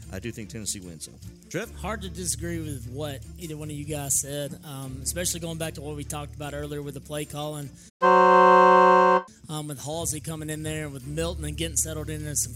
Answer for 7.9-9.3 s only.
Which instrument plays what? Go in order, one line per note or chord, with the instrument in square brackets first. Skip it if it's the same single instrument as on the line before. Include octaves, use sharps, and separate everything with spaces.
[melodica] F#3 C5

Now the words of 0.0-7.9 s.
I do think Tennessee wins, though. Trev? Hard to disagree with what either one of you guys said, um, especially going back to what we talked about earlier with the play calling,